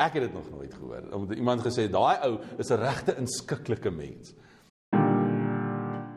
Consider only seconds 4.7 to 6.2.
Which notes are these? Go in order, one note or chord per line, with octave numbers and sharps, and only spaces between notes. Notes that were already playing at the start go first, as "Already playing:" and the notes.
A#2 D3 D#3 G3